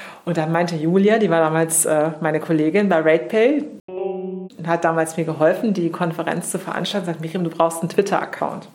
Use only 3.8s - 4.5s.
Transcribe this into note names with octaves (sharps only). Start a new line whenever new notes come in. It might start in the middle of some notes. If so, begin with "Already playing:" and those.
F#3
G3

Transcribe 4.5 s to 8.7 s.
hat damals mir geholfen, die Konferenz zu veranstalten, sagt, Miriam, du brauchst einen Twitter-Account.